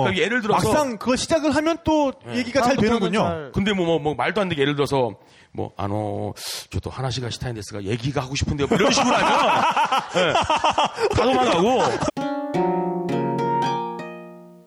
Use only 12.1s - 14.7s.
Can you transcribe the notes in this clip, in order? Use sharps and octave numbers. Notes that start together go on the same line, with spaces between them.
C#4 D4
F3 F#3
C#3 A#3
A#4
G5 G#5 D6
D#5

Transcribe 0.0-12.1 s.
그러니까 예를 들어서- 막상 그걸 시작을 하면 또 얘기가 잘 되는군요. 잘- 근데 뭐, 뭐, 뭐, 말도 안 되게 예를 들어서, 뭐, 아노, 저도 하나시가 시타인데스가 얘기가 하고 싶은데, 뭐 이런 식으로 하면, 예. 다 도망가고,